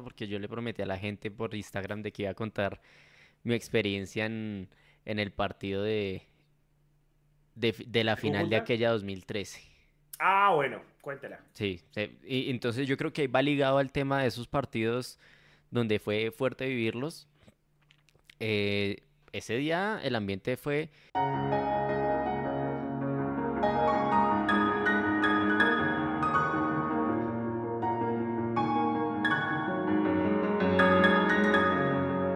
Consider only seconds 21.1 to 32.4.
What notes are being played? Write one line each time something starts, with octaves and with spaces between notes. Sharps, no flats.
C#3 F#5 A#5
C#2
C#2 D#5 G#5
C#2
C#2 D#5 G#5
A#3
C#2 F#5
C#3
A#3
C#3
C#3
C#2
A#3
C#2
D#5 G#5
A#3
G#5 C#6
C#2
G#3 A#5 D#6
G#2
G#3 D#6 G#6
G#2
G#3 F#6 A#6
G#2
G#2 D#6 G#6
G#3
F#6
A#3 D#6 G#6
D#2
D#3
D#3
D#6
D#3 C#6 F#6
D#2
D#3
A#3
A#2
A#2
A#2
A#3
A#2 F#5 A#5
A#3
A#2
A#2
D#3 G#5 C#6
A#3
A#3
G#2
G#6
D#3 C#6 F#6
D#3
F#3
G#2
F#2
G#3
G#3
F#2
F#2 D#6 G#6
G#3
D#6 G#6
G#3
F#6 A#6
G#3
A#6
F#2 D#6 G#6
C#3
F#2
F#2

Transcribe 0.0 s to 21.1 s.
Porque yo le prometí a la gente por Instagram de que iba a contar mi experiencia en, en el partido de, de, de la final de aquella 2013. Ah, bueno, cuéntela. Sí, y entonces yo creo que va ligado al tema de esos partidos donde fue fuerte vivirlos. Eh, ese día el ambiente fue